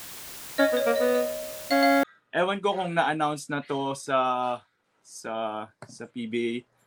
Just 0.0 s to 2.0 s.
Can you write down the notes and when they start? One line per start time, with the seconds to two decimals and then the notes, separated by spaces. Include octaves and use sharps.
0.58 C#4 D#5
0.73 B3
0.77 C#5
0.86 A#3
0.96 B3 D#5
1.15 D#5
1.71 C#4 F5
1.83 F5